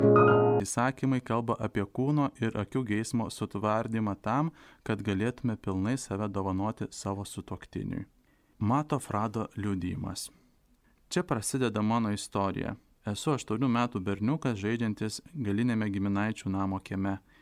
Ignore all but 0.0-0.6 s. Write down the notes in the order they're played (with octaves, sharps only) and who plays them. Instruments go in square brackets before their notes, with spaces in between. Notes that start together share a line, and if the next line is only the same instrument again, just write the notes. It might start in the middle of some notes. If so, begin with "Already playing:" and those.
Already playing: [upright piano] A#2 G#3 C#4
D#6
F6